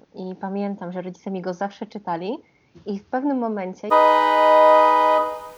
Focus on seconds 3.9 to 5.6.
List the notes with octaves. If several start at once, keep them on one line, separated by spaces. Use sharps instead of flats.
D#4 G#4 B4 D#5